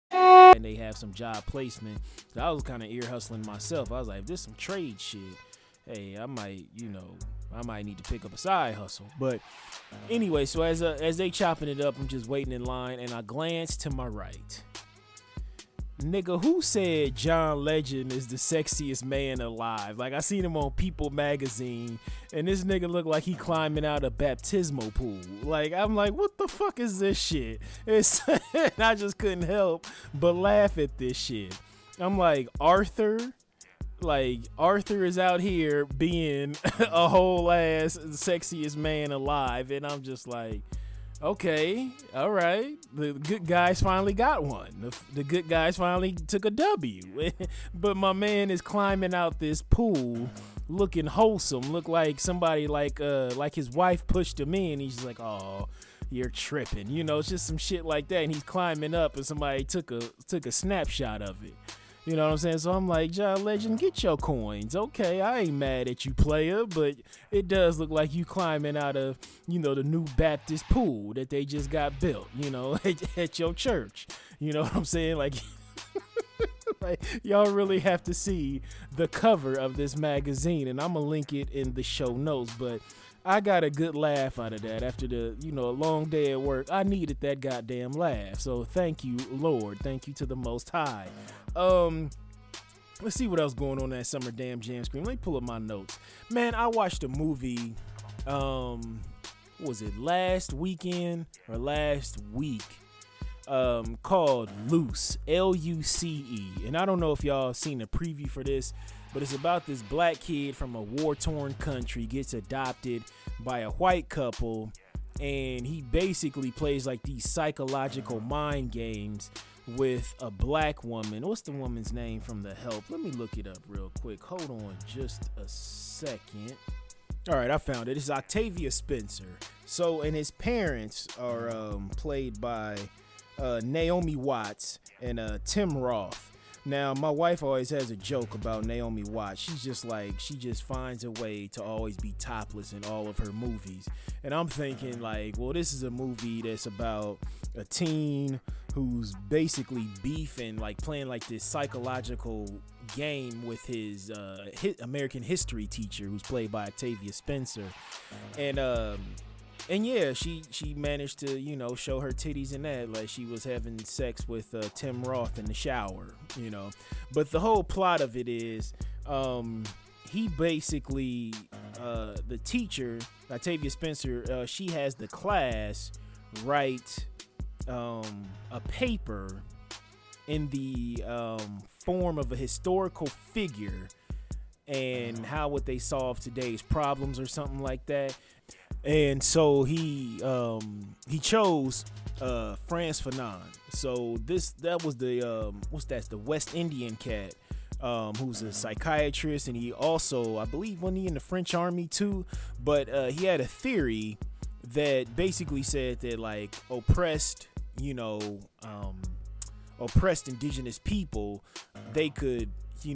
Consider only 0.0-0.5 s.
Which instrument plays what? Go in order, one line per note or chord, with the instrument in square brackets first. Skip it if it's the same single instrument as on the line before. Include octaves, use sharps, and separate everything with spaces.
[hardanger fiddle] F#4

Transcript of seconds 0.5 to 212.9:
And they have some job placement. So I was kind of ear hustling myself. I was like, if this some trade shit. Hey, I might, you know, I might need to pick up a side hustle. But anyway, so as uh, as they chopping it up, I'm just waiting in line, and I glance to my right Nigga, who said John Legend is the sexiest man alive? Like I seen him on People magazine, and this nigga look like he climbing out a baptismal pool. Like I'm like, what the fuck is this shit? It's I just couldn't help but laugh at this shit. I'm like, Arthur, like Arthur is out here being a whole ass sexiest man alive, and I'm just like, okay, all right. The good guys finally got one. The, the good guys finally took a W. but my man is climbing out this pool looking wholesome. Look like somebody like uh like his wife pushed him in. He's like, oh, you're tripping. You know, it's just some shit like that. And he's climbing up and somebody took a took a snapshot of it. You know what I'm saying? So I'm like, John Legend, get your coins. Okay, I ain't mad at you, player, but it does look like you climbing out of, you know, the new Baptist pool that they just got built, you know, at, your church. You know what I'm saying? Like, like y'all really have to see the cover of this magazine, and I'm gonna link it in the show notes, but I got a good laugh out of that after the, you know, a long day at work. I needed that goddamn laugh. So thank you, Lord. Thank you to the Most High. Um, let's see what else going on that summer damn jam screen. Let me pull up my notes. Man, I watched a movie. Um, was it last weekend or last week? Um, called Luce, L U C E. And I don't know if y'all seen a preview for this but it's about this black kid from a war torn country gets adopted by a white couple and he basically plays like these psychological mind games with a black woman. What's the woman's name from the help? Let me look it up real quick. Hold on just a second. All right, I found it. It's Octavia Spencer. So, and his parents are um, played by uh, Naomi Watts and uh, Tim Roth. Now, my wife always has a joke about Naomi Watts. She's just like, she just finds a way to always be topless in all of her movies. And I'm thinking, like, well, this is a movie that's about a teen who's basically beefing, like, playing like this psychological game with his uh, American history teacher, who's played by Octavia Spencer. And, um, and yeah, she she managed to you know show her titties in that like she was having sex with uh, Tim Roth in the shower, you know. But the whole plot of it is, um, he basically uh, the teacher Octavia Spencer, uh, she has the class write um, a paper in the um, form of a historical figure and how would they solve today's problems or something like that. And so he um, he chose uh, Frantz Fanon. So this that was the um, what's that? The West Indian cat. Um, who's a psychiatrist, and he also, I believe, when he in the French army too. But uh, he had a theory that basically said that like oppressed, you know, um, oppressed indigenous people, they could you